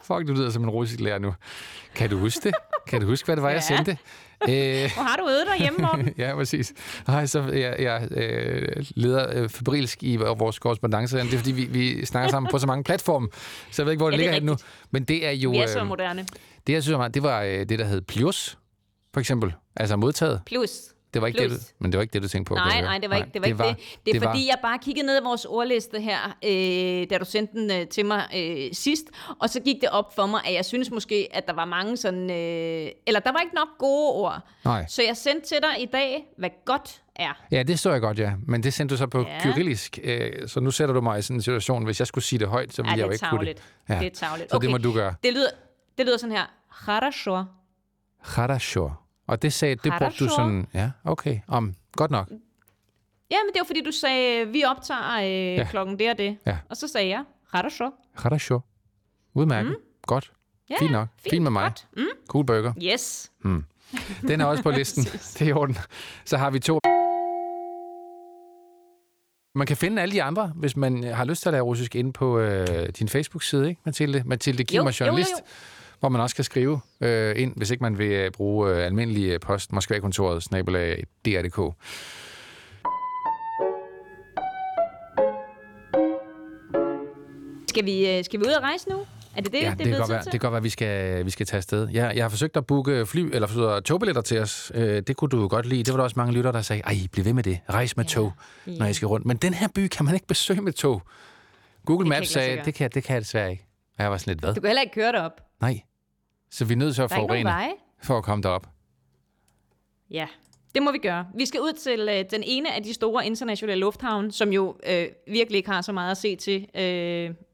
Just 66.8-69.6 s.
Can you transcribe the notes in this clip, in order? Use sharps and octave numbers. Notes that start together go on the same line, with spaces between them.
F4 F5 G5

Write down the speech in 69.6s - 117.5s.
Man kan finde alle de andre, hvis man har lyst til at lave russisk, inde på øh, din Facebook-side, ikke, Mathilde? Mathilde Kimmer, journalist. Jo, jo, jo hvor man også kan skrive øh, ind, hvis ikke man vil øh, bruge øh, almindelig øh, post, Moskva-kontoret, snabelag DR.dk. Skal vi, øh, skal vi ud og rejse nu? Er det det, ja, det, det, kan godt være, det kan godt være, at vi skal, vi skal tage afsted. Jeg, jeg har forsøgt at booke fly, eller forsøgt togbilletter til os. det kunne du godt lide. Det var der også mange lytter, der sagde, ej, bliv ved med det. Rejs med ja. tog, når I skal rundt. Men den her by kan man ikke besøge med tog. Google Maps sagde, det kan, det kan jeg desværre ikke. Og jeg var sådan lidt, hvad? Du kan heller ikke køre derop. Nej. Så vi er nødt til at forurene for at komme derop. Ja, det må vi gøre. Vi skal ud til øh, den ene af de store internationale lufthavne, som jo øh, virkelig ikke har så meget at se til øh,